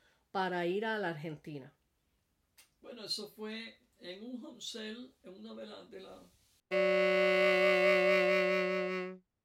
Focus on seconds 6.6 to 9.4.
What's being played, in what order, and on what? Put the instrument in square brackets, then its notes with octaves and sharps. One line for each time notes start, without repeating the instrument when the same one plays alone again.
[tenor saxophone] F#3 [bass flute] D5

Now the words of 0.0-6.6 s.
para ir a la Argentina. Bueno, eso fue en un homesel, en uno de, de,